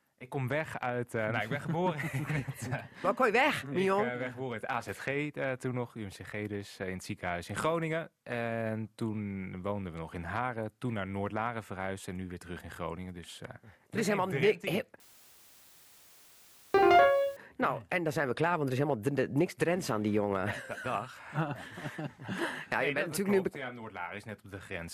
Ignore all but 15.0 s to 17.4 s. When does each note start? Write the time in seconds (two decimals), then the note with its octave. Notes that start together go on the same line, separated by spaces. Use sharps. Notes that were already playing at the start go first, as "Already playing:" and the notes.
16.74 G4
16.82 F4
16.91 F5
16.99 C#5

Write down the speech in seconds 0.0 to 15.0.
Ik kom weg uit... eh, nou, ik ben geboren eh, Waar kom je weg, ik Mion? eh, ben geboren het AZG eh, toen nog, UMCG dus, eh, in het ziekenhuis in Groningen. En toen woonden we nog in Haren. Toen naar Noord-Laren verhuisd en nu weer terug in Groningen. Dus, eh, er is helemaal niks.